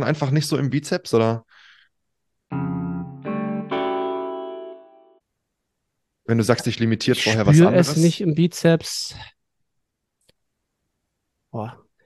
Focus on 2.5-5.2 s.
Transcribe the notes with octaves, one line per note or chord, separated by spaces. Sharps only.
F2 C#3
D3 G3 A3
C#4 E4 F#4 G4 A4 D5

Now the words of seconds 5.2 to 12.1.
wenn du sagst, dich limitiert Ich vorher was spüre anderes? es nicht im Bizeps. Boah.